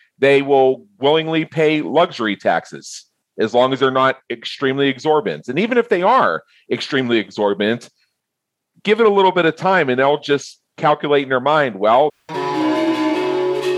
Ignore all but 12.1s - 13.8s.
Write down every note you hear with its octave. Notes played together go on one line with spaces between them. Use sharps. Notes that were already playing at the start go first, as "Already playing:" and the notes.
D#3
C#3 F#4
D#4
B2
E4
B2
D#4
C#3 F#4
G#4
F#4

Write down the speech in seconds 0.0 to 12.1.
They will willingly pay luxury taxes as long as they're not extremely exorbitant. And even if they are extremely exorbitant, give it a little bit of time and they'll just calculate in their mind, well,